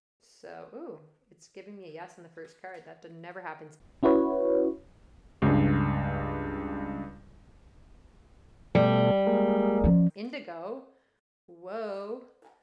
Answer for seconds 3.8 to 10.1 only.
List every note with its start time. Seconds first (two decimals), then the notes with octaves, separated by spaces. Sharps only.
4.03 C#4 E4 F#4 B4 C#5
5.42 C#2 G2
8.75 B2 G3 A3
9.27 G#3 A#3
9.84 F3 C#4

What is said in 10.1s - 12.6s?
Indigo. Whoa.